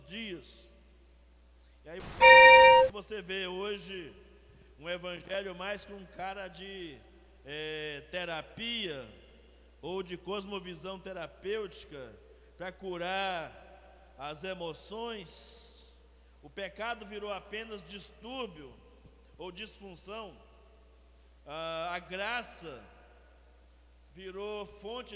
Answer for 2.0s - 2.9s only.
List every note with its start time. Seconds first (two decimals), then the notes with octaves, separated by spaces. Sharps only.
2.21 C5 A#5 A#6 D7